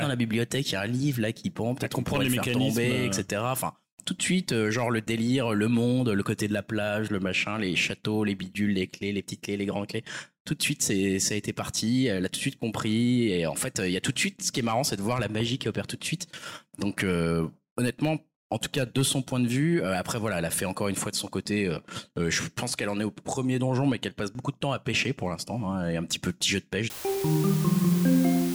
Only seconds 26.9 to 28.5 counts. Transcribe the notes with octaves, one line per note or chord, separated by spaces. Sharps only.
G4
D#3
G3
F3
F3
C4
F4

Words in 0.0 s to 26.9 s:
dans la bibliothèque, il y a un livre là qui pend, peut-être qu'on pourrait le les faire tomber, euh. etc. Enfin tout de suite, euh, genre le délire, le monde, le côté de la plage, le machin, les châteaux, les bidules, les clés, les petites clés, les grandes clés. Tout de suite, c'est ça a été parti. Elle a tout de suite compris. Et en fait, euh, il y a tout de suite. Ce qui est marrant, c'est de voir la magie qui opère tout de suite. Donc, euh, honnêtement. En tout cas, de son point de vue. euh, après, voilà, elle a fait encore une fois de son côté. euh, euh, je pense qu'elle en est au premier donjon, mais qu'elle passe beaucoup de temps à pêcher pour l'instant. Hein, et un petit peu petit jeu de pêche.